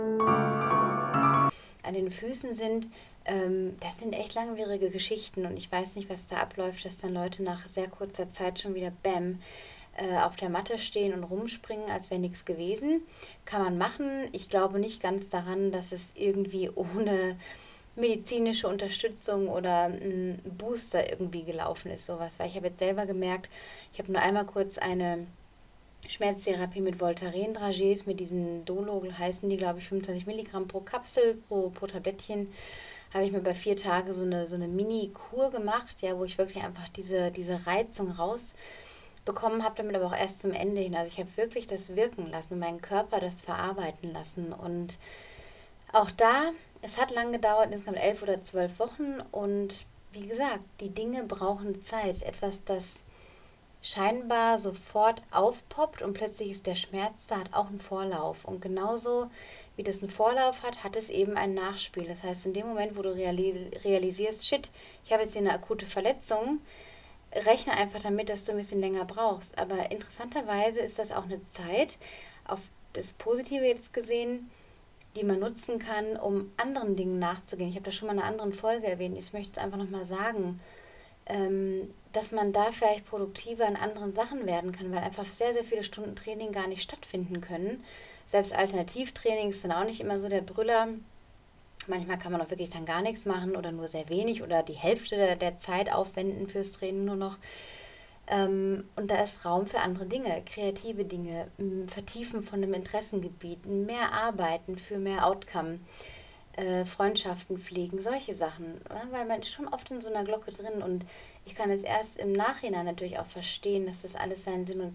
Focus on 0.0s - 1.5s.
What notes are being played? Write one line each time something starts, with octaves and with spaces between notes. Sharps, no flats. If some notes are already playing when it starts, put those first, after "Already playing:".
Already playing: A3
C#6
C#2 D6
D6
C#2 C#6
C#3 E6
D6
C#6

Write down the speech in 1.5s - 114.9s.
an den Füßen sind, ähm, das sind echt langwierige Geschichten und ich weiß nicht, was da abläuft, dass dann Leute nach sehr kurzer Zeit schon wieder Bäm äh, auf der Matte stehen und rumspringen, als wäre nichts gewesen. Kann man machen. Ich glaube nicht ganz daran, dass es irgendwie ohne medizinische Unterstützung oder ein Booster irgendwie gelaufen ist, sowas. Weil ich habe jetzt selber gemerkt, ich habe nur einmal kurz eine Schmerztherapie mit Voltaren-Dragees, mit diesen Dologel heißen die, glaube ich, 25 Milligramm pro Kapsel, pro, pro Tablettchen habe ich mir bei vier Tagen so eine, so eine Mini-Kur gemacht, ja, wo ich wirklich einfach diese, diese Reizung rausbekommen habe, damit aber auch erst zum Ende hin. Also ich habe wirklich das wirken lassen, meinen Körper das verarbeiten lassen. Und auch da, es hat lang gedauert, insgesamt elf oder zwölf Wochen. Und wie gesagt, die Dinge brauchen Zeit. Etwas, das scheinbar sofort aufpoppt und plötzlich ist der Schmerz da, hat auch einen Vorlauf. Und genauso wie das einen Vorlauf hat, hat es eben ein Nachspiel. Das heißt, in dem Moment, wo du realisierst, shit, ich habe jetzt hier eine akute Verletzung, rechne einfach damit, dass du ein bisschen länger brauchst. Aber interessanterweise ist das auch eine Zeit, auf das Positive jetzt gesehen, die man nutzen kann, um anderen Dingen nachzugehen. Ich habe das schon mal in einer anderen Folge erwähnt. Ich möchte es einfach nochmal sagen, ähm, dass man da vielleicht produktiver in anderen Sachen werden kann, weil einfach sehr, sehr viele Stunden Training gar nicht stattfinden können selbst Alternativtrainings sind auch nicht immer so der Brüller. Manchmal kann man auch wirklich dann gar nichts machen oder nur sehr wenig oder die Hälfte der, der Zeit aufwenden fürs Training nur noch. Ähm, und da ist Raum für andere Dinge, kreative Dinge, Vertiefen von einem Interessengebiet, mehr Arbeiten für mehr Outcome äh, Freundschaften pflegen, solche Sachen. Weil man ist schon oft in so einer Glocke drin und ich kann es erst im Nachhinein natürlich auch verstehen, dass das alles seinen Sinn und